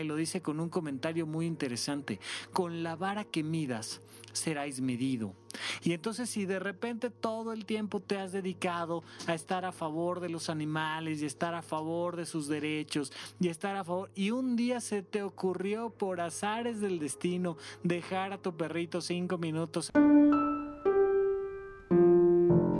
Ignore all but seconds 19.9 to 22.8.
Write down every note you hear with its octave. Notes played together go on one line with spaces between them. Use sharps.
D4
E6
G4
F3
F1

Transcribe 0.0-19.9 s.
y lo dice con un comentario muy interesante, con la vara que midas seráis medido. Y entonces si de repente todo el tiempo te has dedicado a estar a favor de los animales y estar a favor de sus derechos y estar a favor y un día se te ocurrió por azares del destino dejar a tu perrito cinco minutos